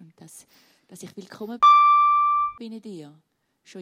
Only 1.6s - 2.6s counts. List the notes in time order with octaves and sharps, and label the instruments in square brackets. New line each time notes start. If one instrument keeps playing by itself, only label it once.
[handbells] D6